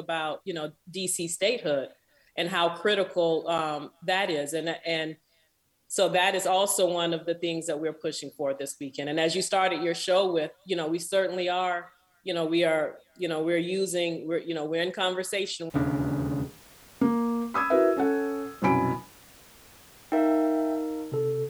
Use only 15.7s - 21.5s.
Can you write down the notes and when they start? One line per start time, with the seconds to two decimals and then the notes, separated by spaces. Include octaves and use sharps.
15.74 E1 D#2 C#3 D4
17.01 A#3
17.54 B5 D#6 E6 G#6
17.70 E4 F#4 A#4 B4 E5
17.97 C#4 A4 F#5
18.62 C2 F#2 B2 G#5 B5 D7
20.12 D#4 A#4 E5 F5 G5
21.12 C3 A4